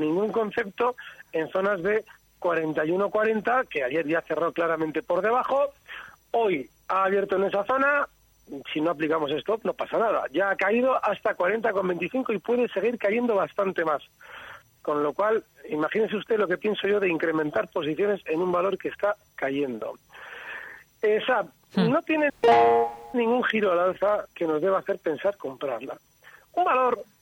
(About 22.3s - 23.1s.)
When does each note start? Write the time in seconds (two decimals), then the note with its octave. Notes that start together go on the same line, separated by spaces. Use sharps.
22.44 A#4
22.48 F5
22.52 G#5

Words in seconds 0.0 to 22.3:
ningún concepto en zonas de 41-40, que ayer ya cerró claramente por debajo, hoy ha abierto en esa zona, si no aplicamos stop no pasa nada, ya ha caído hasta 40,25 y puede seguir cayendo bastante más. Con lo cual, imagínese usted lo que pienso yo de incrementar posiciones en un valor que está cayendo. Esa hmm. no tiene